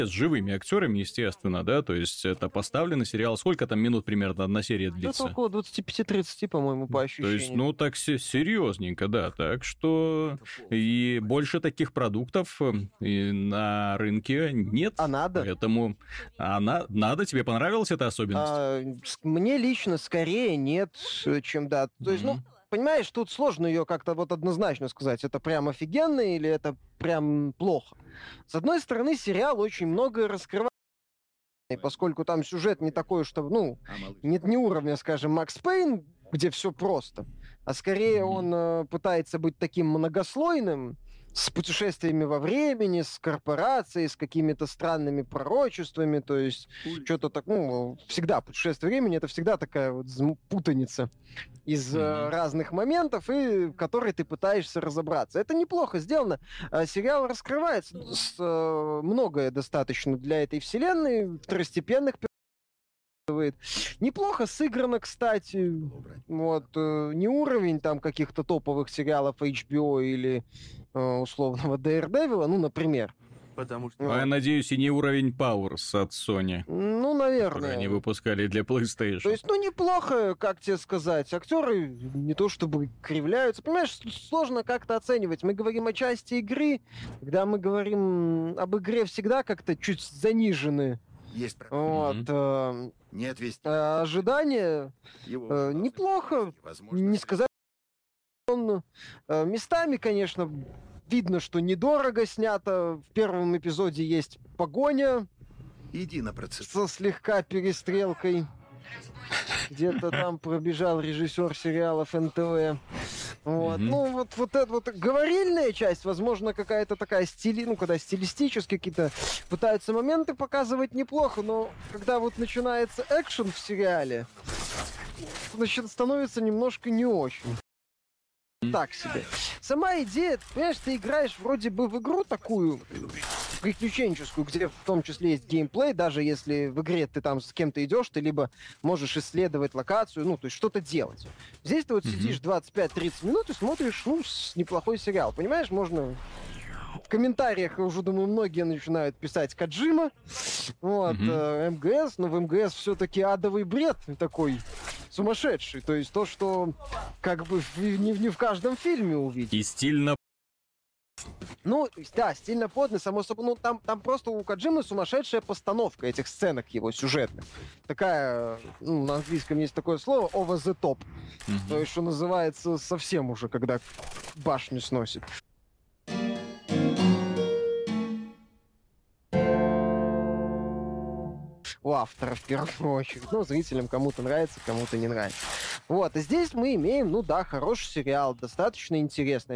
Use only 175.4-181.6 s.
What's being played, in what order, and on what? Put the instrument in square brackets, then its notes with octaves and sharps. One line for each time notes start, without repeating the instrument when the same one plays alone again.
[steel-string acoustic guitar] G3 A#3 G#4 D5
G#4
D#3 F3 A#3 C4 C#4
F2 G#2 F#3 F#4 C#5 A#5
A#4
A3 C#4
[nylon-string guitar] D2 F3